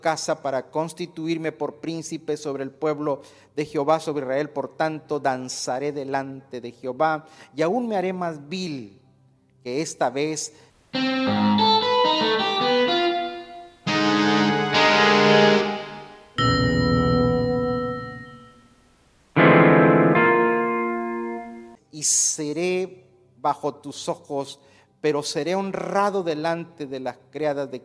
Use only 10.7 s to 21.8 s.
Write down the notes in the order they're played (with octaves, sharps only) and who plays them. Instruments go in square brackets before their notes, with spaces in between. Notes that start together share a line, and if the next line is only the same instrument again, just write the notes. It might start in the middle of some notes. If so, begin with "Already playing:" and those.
[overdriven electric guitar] C4
G#2
A4
B4
D#4
A3
G4
B3
F4
[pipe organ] D3 G#4 F#5 [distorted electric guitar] G#3 D#4
[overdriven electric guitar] G#3 [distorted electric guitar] G4 A#4
[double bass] B1 E2 [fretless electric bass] A#2 C#3 [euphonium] B3 [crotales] E6 A#6 G7
[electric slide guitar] D3 E3 F3 G#3 A3 C4
A#3 F4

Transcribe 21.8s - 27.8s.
y seré bajo tus ojos, pero seré honrado delante de las criadas de